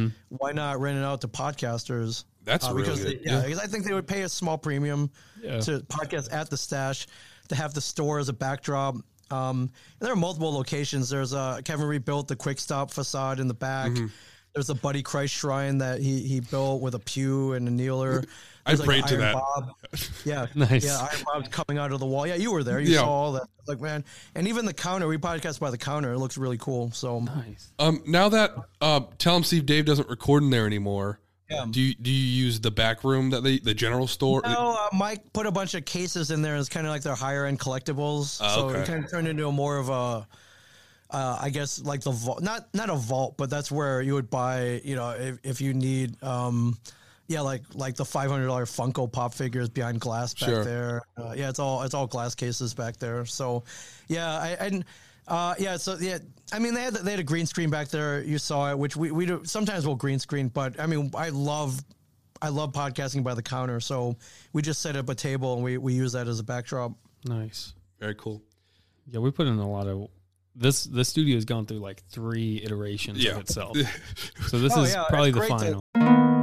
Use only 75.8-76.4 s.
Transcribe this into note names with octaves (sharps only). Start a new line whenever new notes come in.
A#3
D#3
B3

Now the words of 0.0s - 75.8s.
Why not rent it out to podcasters? Mm-hmm. That's really because good. they- yeah, Yeah. because I think they would pay a small premium Yeah. to podcast at the stash to have the store as a backdrop. Um, and there are multiple locations. There's uh, Kevin rebuilt the Quick Stop facade in the back. Mm-hmm. There's a Buddy Christ shrine that he he built with a pew and a kneeler. I There's, prayed to that. Bob. Yeah, Nice. Yeah, Iron Bob's coming out of the wall. Yeah, you were there. You Yeah. saw all that. Like man, and even the counter. We podcast by the counter. It looks really cool. So nice. Um, now that uh, Tell 'Em Steve Dave doesn't record in there anymore. Yeah. Do you do you use the back room that they the general store? No, uh, Mike put a bunch of cases in there. It's kind of like their higher end collectibles. Oh, so okay. it kind of turned into a more of a, uh, I guess like the vault, not not a vault, but that's where you would buy. You know, if, if you need, um, yeah, like like the five hundred dollar Funko Pop figures behind glass back Sure. there. Uh, yeah, it's all it's all glass cases back there. So, yeah, I and. Uh, yeah, so yeah, I mean they had they had a green screen back there. You saw it, which we, we do sometimes we'll green screen, but I mean I love I love podcasting by the counter, so we just set up a table and we, we use that as a backdrop. Nice. Very cool. Yeah, we put in a lot of this. This studio has gone through like three iterations Yeah. of itself. so this is probably the final.